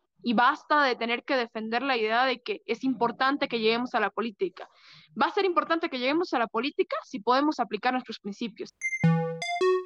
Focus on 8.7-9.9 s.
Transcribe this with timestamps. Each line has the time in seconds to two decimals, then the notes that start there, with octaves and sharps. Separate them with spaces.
8.81 C7
9.04 E3
9.42 F5
9.61 F#4